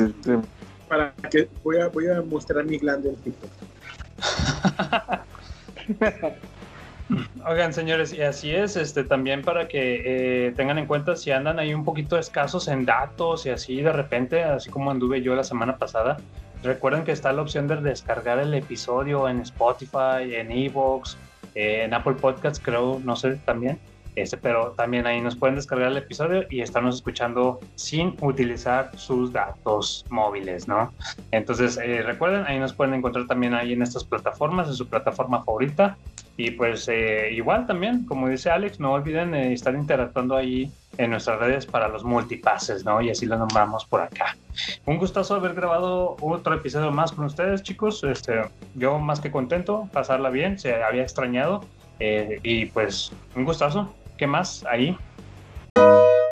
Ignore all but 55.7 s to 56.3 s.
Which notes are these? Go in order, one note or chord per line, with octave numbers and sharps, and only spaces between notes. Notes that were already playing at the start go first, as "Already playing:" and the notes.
G#2 B4 D#5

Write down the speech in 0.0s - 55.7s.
para que voy a, voy a mostrar mi glande en TikTok. Oigan, señores, y así es, este, también para que eh, tengan en cuenta si andan ahí un poquito escasos en datos y así de repente, así como anduve yo la semana pasada, recuerden que está la opción de descargar el episodio en Spotify, en Evox, en Apple Podcasts, creo, no sé, también. Este, pero también ahí nos pueden descargar el episodio y estarnos escuchando sin utilizar sus datos móviles, ¿no? Entonces, eh, recuerden, ahí nos pueden encontrar también ahí en estas plataformas, en su plataforma favorita. Y pues eh, igual también, como dice Alex, no olviden eh, estar interactuando ahí en nuestras redes para los multipases, ¿no? Y así lo nombramos por acá. Un gustazo haber grabado otro episodio más con ustedes, chicos. Este, yo más que contento, pasarla bien, se había extrañado. eh, y pues un gustazo. ¿Qué más ahí?